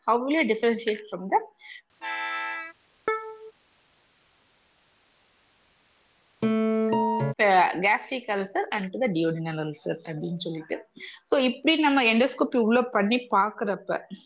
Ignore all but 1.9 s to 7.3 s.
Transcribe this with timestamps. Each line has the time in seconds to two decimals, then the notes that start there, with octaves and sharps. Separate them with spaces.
2.03 C4 E4 A4 A5
3.08 A4
6.42 A3
6.92 A#5
7.20 C#3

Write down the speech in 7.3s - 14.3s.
gastric ulcer and to the duodenal ulcer அப்படின்னு சொல்லிட்டு. ஸோ இப்படி நம்ம எண்டோஸ்கோப்பி உள்ள பண்ணி பார்க்குறப்ப